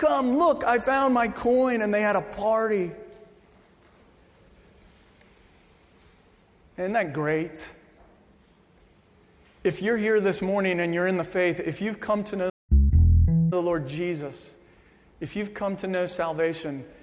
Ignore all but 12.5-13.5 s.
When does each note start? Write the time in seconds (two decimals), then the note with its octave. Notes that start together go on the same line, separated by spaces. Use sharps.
12.71 C#2
12.93 E1
13.28 E3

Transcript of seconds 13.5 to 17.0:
the Lord Jesus, if you've come to know salvation,